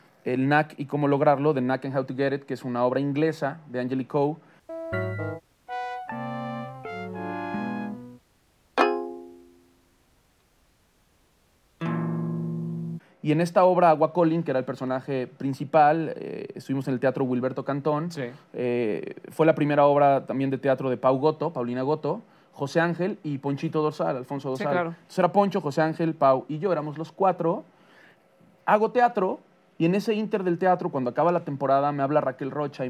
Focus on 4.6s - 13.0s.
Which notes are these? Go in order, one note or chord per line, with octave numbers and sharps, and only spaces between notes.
E4
G#2 F#3 F6 B6
D#3 E3
B4 F#5
C3 A#3 C4 D5 A5
G#2 F#3 A4 F5
D4 F4 G#5
B2 G#3 B3
C4 F4 G#4
A#2 E3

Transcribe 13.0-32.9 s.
Y en esta obra, Agua Collin, que era el personaje principal, eh, estuvimos en el Teatro Wilberto Cantón. Sí. Eh, fue la primera obra también de teatro de Pau Goto, Paulina Goto, José Ángel y Ponchito Dorsal, Alfonso Sí, Dorsal. claro. Entonces era Poncho, José Ángel, Pau y yo, éramos los cuatro. Hago teatro y en ese inter del teatro, cuando acaba la temporada, me habla Raquel Rocha y